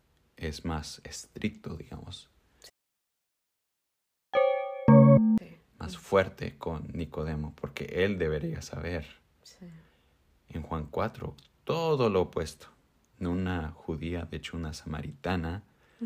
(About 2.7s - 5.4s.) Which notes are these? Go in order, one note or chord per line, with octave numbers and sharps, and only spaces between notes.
C5 C#5 G5
C#3 A3 C#5